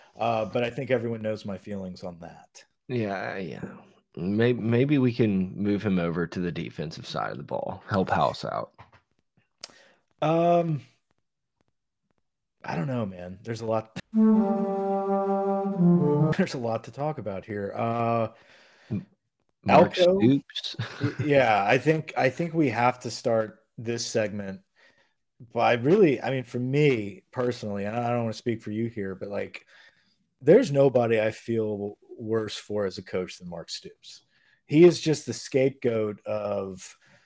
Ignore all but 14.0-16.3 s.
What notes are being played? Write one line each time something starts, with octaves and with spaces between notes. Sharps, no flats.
A3
G3
G3
G3
F3
D3
D#3